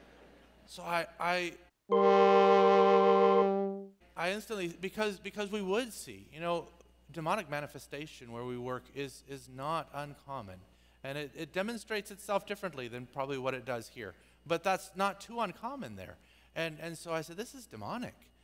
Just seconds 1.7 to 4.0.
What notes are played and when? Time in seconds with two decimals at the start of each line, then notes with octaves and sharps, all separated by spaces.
1.92 G3 A#4 C6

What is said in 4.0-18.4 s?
I instantly, because, because we would see, you know, demonic manifestation where we work is, is not uncommon. And it, it demonstrates itself differently than probably what it does here. But that's not too uncommon there. And, and so I said, This is demonic.